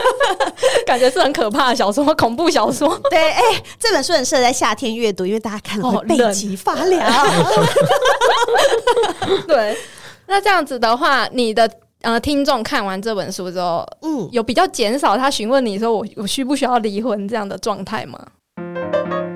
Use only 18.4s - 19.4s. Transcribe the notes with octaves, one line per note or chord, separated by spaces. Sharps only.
F3
C5
G#2
C5 D5
F3
C#5 D#5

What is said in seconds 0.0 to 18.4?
感觉是很可怕的小说，恐怖小说。对，哎、这本书很适合在夏天阅读，因为大家看了背脊发凉。对，那这样子的话，你的呃听众看完这本书之后，嗯，有比较减少他询问你说我我需不需要离婚这样的状态吗？